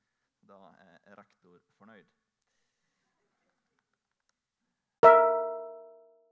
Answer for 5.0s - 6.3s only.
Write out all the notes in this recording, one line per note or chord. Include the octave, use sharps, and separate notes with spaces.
A#4 E5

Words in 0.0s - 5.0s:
Da er rektor fornøyd.